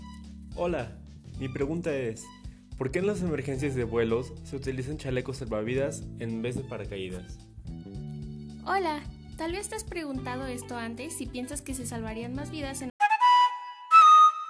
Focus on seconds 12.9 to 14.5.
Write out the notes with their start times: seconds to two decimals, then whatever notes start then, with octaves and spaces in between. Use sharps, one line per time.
13.01 G#5
13.10 A5
13.21 B5
13.92 E6
14.02 D#6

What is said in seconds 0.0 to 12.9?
Hola, mi pregunta es, ¿por qué en las emergencias de vuelos se utilizan chalecos salvavidas en vez de paracaídas? Hola, tal vez te has preguntado esto antes si piensas que se salvarían más vidas en